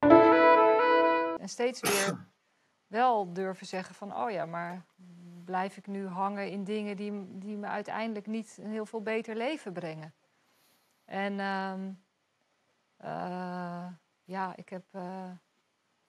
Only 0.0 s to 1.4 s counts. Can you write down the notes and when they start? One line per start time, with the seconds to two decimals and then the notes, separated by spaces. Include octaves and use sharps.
0.03 D4
0.10 E4 A4
0.33 B4
0.57 A4
0.80 B4
1.03 B4